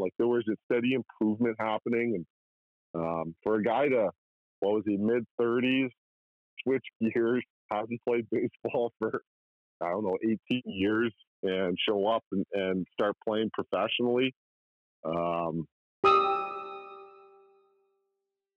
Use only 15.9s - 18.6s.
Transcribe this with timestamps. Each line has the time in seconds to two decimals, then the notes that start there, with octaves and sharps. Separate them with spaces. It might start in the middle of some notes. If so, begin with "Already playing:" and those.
16.04 G4 D#6 E6